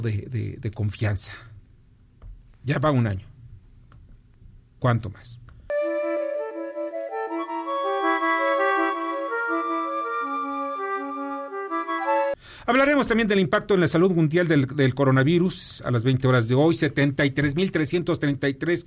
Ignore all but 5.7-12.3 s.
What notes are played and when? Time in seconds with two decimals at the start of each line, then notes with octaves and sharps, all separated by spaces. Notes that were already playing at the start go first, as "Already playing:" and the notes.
Already playing: D5
5.82 E4
6.01 E4
6.18 C#5
6.37 A4
6.55 E4 C#5
6.74 E4 D5
6.92 C#5 E5
7.10 A4 G5
7.29 E4 A#5
7.38 C#6
7.46 E4 A#5
7.65 C#5 C#6
7.83 G4
8.01 E4
8.21 E4
8.39 C#5
8.57 G4
8.76 E4
8.93 E4
9.12 C#5
9.30 A#4
9.48 E4 D6
9.66 E4
9.85 C#5
10.04 A#4
10.21 C#4
10.40 C#4
10.59 C#5
10.77 G4
10.95 C#4
11.14 C#4
11.33 C#5
11.50 G4
11.69 E4 D6
11.87 E4 C#6
12.00 G5
12.06 C#5 A5